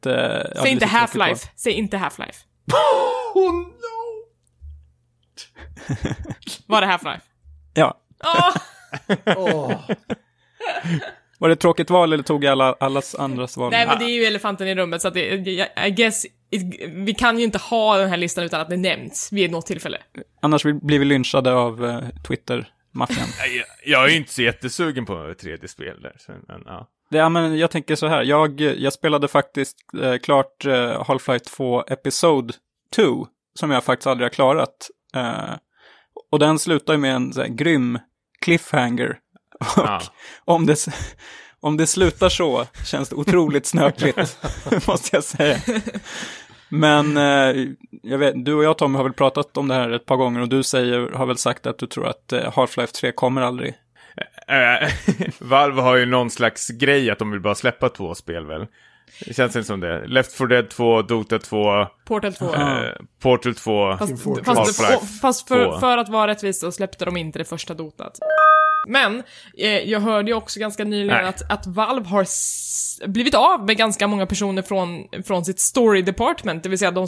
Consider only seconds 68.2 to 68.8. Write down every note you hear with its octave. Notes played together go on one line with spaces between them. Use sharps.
D#5
G6
D#6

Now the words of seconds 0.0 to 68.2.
Eh, Säg inte Half-Life. Säg inte Half-Life. oh no! Var det Half-Life? Ja. Oh! Oh. Var det ett tråkigt val eller tog jag alla, allas andras val? Nej, men det är ju elefanten i rummet, så att det, I guess, it, vi kan ju inte ha den här listan utan att det nämns vid något tillfälle. Annars blir vi lynchade av uh, Twitter-maffian. jag, jag är inte så jättesugen på ett tredje spel där. Så, men, ja. Ja, men jag tänker så här, jag, jag spelade faktiskt eh, klart eh, Half-Life 2 Episode 2, som jag faktiskt aldrig har klarat. Eh, och den slutar ju med en så här, grym cliffhanger. Och ja. om, det, om det slutar så känns det otroligt snöpligt, måste jag säga. Men eh, jag vet, du och jag Tommy har väl pratat om det här ett par gånger och du säger, har väl sagt att du tror att eh, Half-Life 3 kommer aldrig. Äh, Valve har ju någon slags grej att de vill bara släppa två spel väl? Det känns inte som det. Left 4 Dead 2, Dota 2. Portal 2. Eh, Portal 2. Fast, fast, fast för, för, att vara rättvis så släppte de inte det första Dotat.